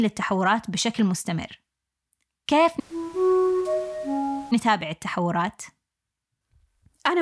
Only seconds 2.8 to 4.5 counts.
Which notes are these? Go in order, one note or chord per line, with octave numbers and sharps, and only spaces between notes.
E4
F#4
D#5
C#4